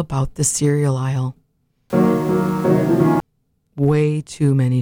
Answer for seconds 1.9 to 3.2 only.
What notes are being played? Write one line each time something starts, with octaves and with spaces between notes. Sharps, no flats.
D#3 F#3 A#3
F#3 A#3
C3 D#3 F#3
F3
D#3 A#3 C#4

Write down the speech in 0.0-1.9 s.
about the cereal aisle.